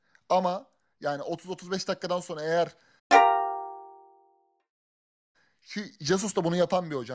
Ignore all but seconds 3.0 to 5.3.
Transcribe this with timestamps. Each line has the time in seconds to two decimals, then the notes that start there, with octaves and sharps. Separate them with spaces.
3.11 F4 G4 A#4 A#5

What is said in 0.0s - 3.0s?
Ama yani 30-35 dakikadan sonra eğer